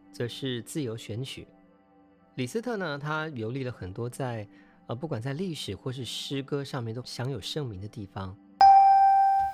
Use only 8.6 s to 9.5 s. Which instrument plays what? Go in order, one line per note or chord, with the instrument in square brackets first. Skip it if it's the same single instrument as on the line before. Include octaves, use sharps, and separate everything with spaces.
[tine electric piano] G5